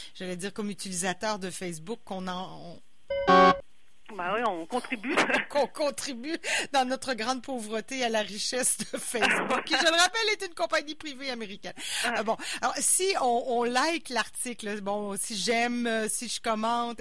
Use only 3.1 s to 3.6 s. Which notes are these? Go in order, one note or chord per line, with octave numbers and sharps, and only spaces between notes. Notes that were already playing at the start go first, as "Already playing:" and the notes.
Already playing: C#5
F#3 C#4 G4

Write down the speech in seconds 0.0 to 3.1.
j'allais dire, comme utilisateur de Facebook, qu'on en